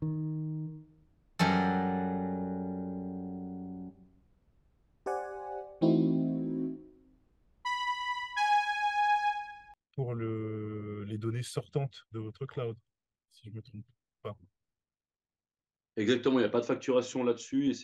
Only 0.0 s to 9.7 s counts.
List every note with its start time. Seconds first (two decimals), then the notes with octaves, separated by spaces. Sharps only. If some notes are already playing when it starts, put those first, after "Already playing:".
0.02 D#3
1.39 F#2 F#3 G3 A4
5.06 G4 C5 D5 F#5 G#5
5.81 E3 A3 C4 D#4 E4 F#4
7.65 B5
8.36 G#5